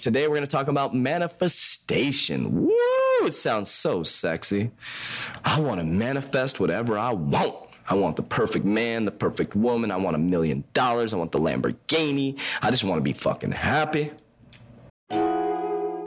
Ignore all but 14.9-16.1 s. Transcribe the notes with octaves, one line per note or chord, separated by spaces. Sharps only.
F3 E4 G#4 F#5